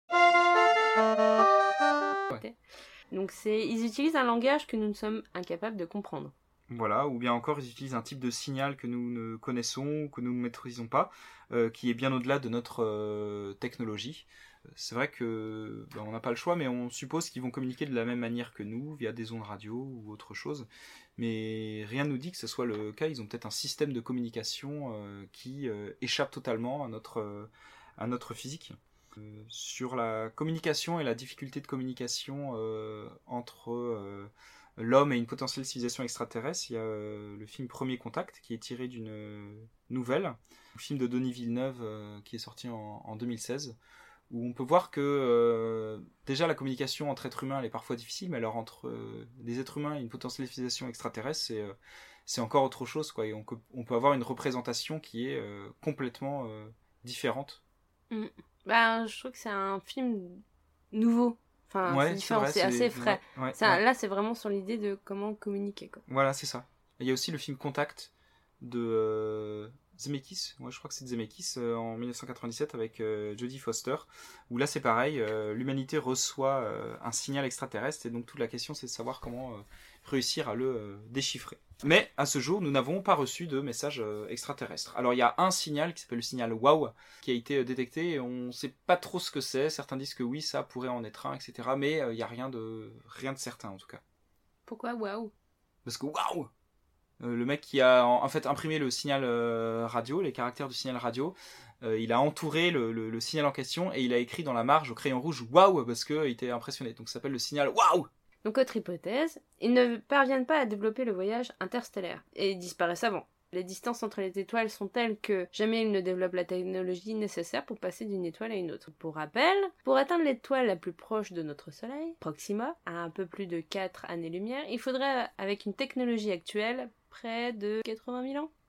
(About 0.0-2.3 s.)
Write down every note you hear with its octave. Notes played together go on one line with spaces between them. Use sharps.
F4 F5
F4
A4 F5
A4
A3 D#5
A3
G4
G5
D4
G4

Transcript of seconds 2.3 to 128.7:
ouais. Donc ils utilisent un langage que nous ne sommes incapables de comprendre. Voilà, ou bien encore ils utilisent un type de signal que nous ne connaissons, que nous ne maîtrisons pas, euh, qui est bien au-delà de notre euh, technologie. C'est vrai que ben, on n'a pas le choix, mais on suppose qu'ils vont communiquer de la même manière que nous, via des ondes radio ou autre chose. Mais rien ne nous dit que ce soit le cas. Ils ont peut-être un système de communication euh, qui échappe totalement à notre physique. Euh, sur la communication et la difficulté de communication euh, entre euh, l'homme et une potentielle civilisation extraterrestre, il y a le film Premier Contact qui est tiré d'une nouvelle, un film de Denis Villeneuve qui est sorti en, en 2016, où on peut voir que déjà la communication entre êtres humains elle est parfois difficile, mais alors entre des êtres humains et une potentielle civilisation extraterrestre, c'est encore autre chose quoi. Et on, peut- avoir une représentation qui est complètement différente. Bah, je trouve que c'est un film nouveau. Enfin, c'est différent, c'est assez frais. ouais, ouais, C'est un- ouais. Là, c'est vraiment sur l'idée de comment communiquer. Quoi. Voilà, c'est ça. Il y a aussi le film Contact de euh, Zemeckis, ouais, je crois que c'est Zemeckis, euh, en 1997 avec euh, Jodie Foster, où là c'est pareil, euh, l'humanité reçoit un signal extraterrestre et donc toute la question c'est de savoir comment réussir à le euh, déchiffrer. Mais à ce jour, nous n'avons pas reçu de message euh, extraterrestre. Alors il y a un signal qui s'appelle le signal WOW qui a été euh, détecté et on sait pas trop ce que c'est. Certains disent que oui, ça pourrait en être un, etc. Mais il y a rien de rien de certain en tout cas. Pourquoi Waouh Parce que Euh, Le mec qui a en fait imprimé le signal radio, les caractères du signal radio, euh, il a entouré le, le- le signal en question et il a écrit dans la marge au crayon rouge waouh parce que il était impressionné. Donc ça s'appelle le signal waouh. Donc, autre hypothèse, ils ne parviennent pas à développer le voyage interstellaire et ils disparaissent avant. Les distances entre les étoiles sont telles que jamais ils ne développent la technologie nécessaire pour passer d'une étoile à une autre. Pour rappel, pour atteindre l'étoile la plus proche de notre Soleil, Proxima, à un peu plus de 4 années-lumière, il faudrait, avec une technologie actuelle, près de 80 000 ans.